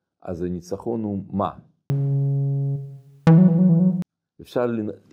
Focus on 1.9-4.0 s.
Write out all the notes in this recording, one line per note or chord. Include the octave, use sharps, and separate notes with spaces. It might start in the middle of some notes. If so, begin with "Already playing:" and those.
Already playing: C#3
E3
F#3
E3
F#3
E3
F#3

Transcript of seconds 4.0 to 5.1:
אפשר, לנ...